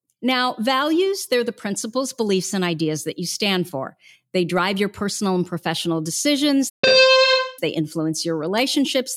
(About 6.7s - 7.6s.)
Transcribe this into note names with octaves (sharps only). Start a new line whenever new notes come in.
C5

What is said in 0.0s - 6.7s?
Now, values, they're the principles, beliefs, and ideas that you stand for. They drive your personal and professional decisions.